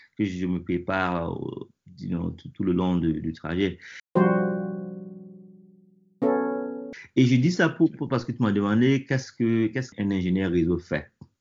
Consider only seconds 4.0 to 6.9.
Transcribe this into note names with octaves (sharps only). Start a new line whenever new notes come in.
F3 G3 F#4 C5
B3 C#4 A4